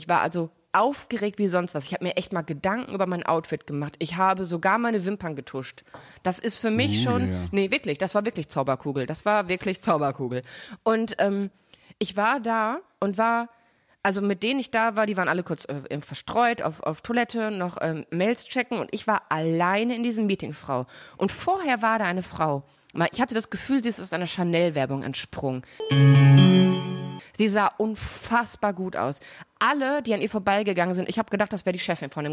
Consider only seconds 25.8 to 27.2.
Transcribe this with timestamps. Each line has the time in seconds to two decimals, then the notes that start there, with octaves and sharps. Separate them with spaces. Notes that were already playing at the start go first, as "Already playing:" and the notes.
Already playing: A4
25.91 C#3
26.15 C#3
26.37 F#3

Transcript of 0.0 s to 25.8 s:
Ich war also aufgeregt wie sonst was. Ich habe mir echt mal Gedanken über mein Outfit gemacht. Ich habe sogar meine Wimpern getuscht. Das ist für mich Uh, schon, ja. nee, wirklich, das war wirklich Zauberkugel. Das war wirklich Zauberkugel. Und ähm, ich war da und war also mit denen ich da war, die waren alle kurz äh, verstreut auf, auf Toilette, noch ähm, Mails checken und ich war alleine in diesem Meeting, Frau. Und vorher war da eine Frau. Ich hatte das Gefühl, sie ist aus einer Chanel-Werbung entsprungen.